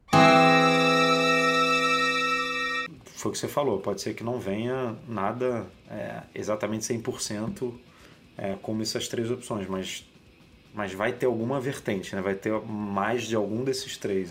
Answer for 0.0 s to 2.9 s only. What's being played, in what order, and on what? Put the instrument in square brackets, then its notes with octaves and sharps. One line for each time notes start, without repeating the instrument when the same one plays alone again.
[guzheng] E3 C4 G#4 [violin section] D6 E6 A#6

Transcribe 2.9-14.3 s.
foi o que você falou, pode ser que não venha nada é, exatamente 100% é, como essas três opções, mas, mas vai ter alguma vertente, né? vai ter mais de algum desses três.